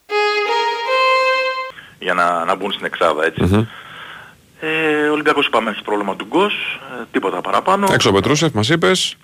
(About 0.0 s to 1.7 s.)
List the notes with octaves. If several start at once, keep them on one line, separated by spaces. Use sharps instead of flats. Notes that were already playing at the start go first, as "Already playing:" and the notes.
G#4
A#4
C5